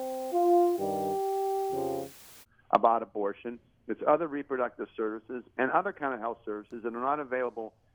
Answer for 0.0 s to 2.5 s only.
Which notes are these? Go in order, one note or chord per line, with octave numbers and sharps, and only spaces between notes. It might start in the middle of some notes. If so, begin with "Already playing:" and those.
Already playing: C4
F4
G2 D#3 G3 G4
F2 C#3 F3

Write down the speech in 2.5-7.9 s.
about abortion. It's other reproductive services and other kind of health services that are not available